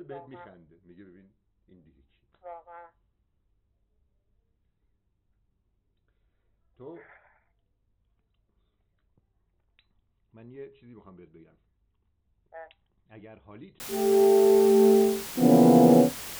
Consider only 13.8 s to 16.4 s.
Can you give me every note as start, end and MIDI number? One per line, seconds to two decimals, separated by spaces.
13.90 15.19 57
13.90 15.19 67
15.38 16.04 49
15.38 16.04 52
15.38 16.04 53
15.38 16.04 58
15.38 16.04 59
15.38 16.04 61